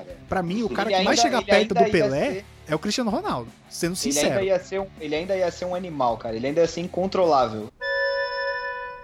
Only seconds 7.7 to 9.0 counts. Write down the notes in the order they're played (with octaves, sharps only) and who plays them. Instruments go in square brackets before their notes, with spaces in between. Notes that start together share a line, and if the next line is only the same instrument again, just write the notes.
[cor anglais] B4 [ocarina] C#5 [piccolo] A6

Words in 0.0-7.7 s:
para mim o cara Ele que mais ainda- chega ele perto do Pelé ser- é o Cristiano Ronaldo, sendo Ele sincero. ainda, ia ser um, ele ainda ia ser um animal, cara. Ele ainda ia ser incontrolável.